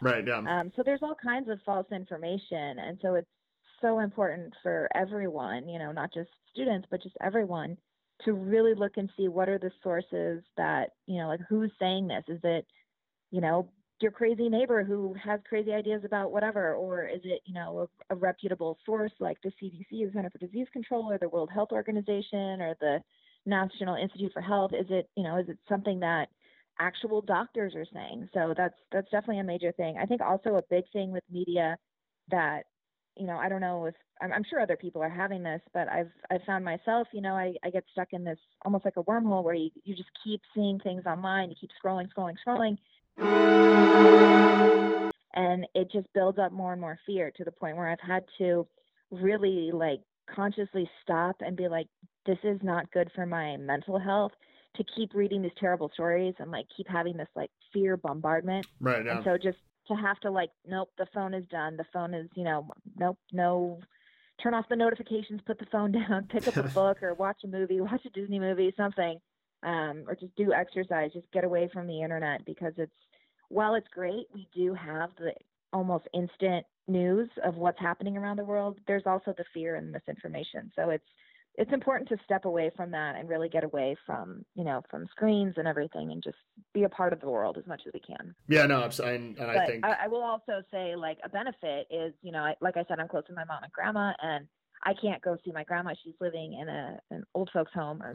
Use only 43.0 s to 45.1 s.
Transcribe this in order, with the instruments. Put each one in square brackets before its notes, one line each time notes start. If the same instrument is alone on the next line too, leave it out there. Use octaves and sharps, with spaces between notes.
[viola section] G#3 E4 A4 F#5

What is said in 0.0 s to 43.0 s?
Right. Yeah. Um, so there's all kinds of false information, and so it's so important for everyone, you know, not just students, but just everyone, to really look and see what are the sources that, you know, like who's saying this? Is it, you know, your crazy neighbor who has crazy ideas about whatever, or is it, you know, a, a reputable source like the CDC, the Center for Disease Control, or the World Health Organization, or the National Institute for Health? Is it, you know, is it something that actual doctors are saying? So that's that's definitely a major thing. I think also a big thing with media that, you know, I don't know if I'm, I'm sure other people are having this, but I've I've found myself, you know, I, I get stuck in this almost like a wormhole where you you just keep seeing things online, you keep scrolling, scrolling, scrolling,